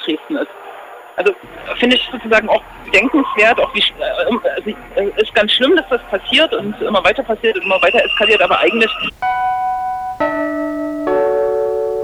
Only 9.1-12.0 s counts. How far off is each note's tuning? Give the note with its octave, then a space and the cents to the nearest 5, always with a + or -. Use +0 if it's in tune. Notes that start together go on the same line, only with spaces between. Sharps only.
F#5 +15 B5 +0
D4 +25 E5 -30
F#4 +0 A4 +0 C#5 +35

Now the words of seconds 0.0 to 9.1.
Dresden ist. Also finde ich sozusagen auch bedenkenswert, auch wie äh, also, ist ganz schlimm, dass das passiert und immer weiter passiert und immer weiter eskaliert, aber eigentlich